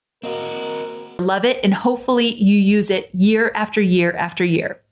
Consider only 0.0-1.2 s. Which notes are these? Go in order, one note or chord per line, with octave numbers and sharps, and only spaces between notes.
A#3 C4 F#4 A#4 D#5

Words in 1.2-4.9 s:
love it and hopefully you use it year after year after year.